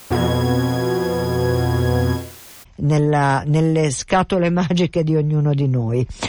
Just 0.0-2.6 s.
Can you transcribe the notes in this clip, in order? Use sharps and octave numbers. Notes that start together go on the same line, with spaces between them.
F2 B2 G#6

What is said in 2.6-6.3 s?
nella, nelle scatole magiche di ognuno di noi.